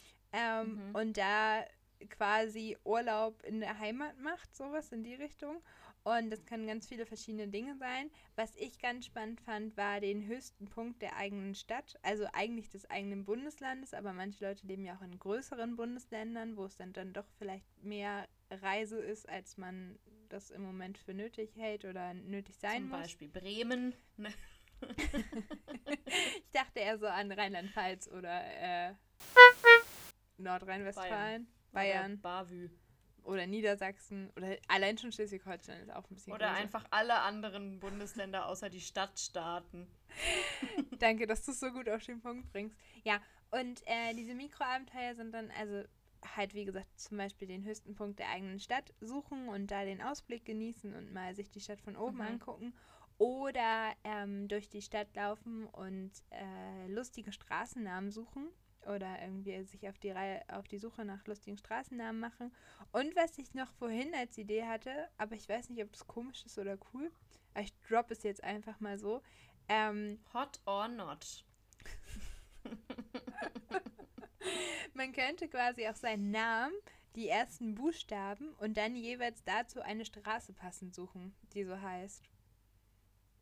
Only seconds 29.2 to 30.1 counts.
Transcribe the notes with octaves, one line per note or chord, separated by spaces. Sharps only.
B4
A#4